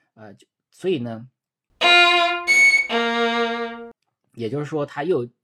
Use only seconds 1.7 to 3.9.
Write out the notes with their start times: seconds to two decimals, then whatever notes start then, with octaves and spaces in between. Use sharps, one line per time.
1.81 F4
2.48 C#7
2.91 A#3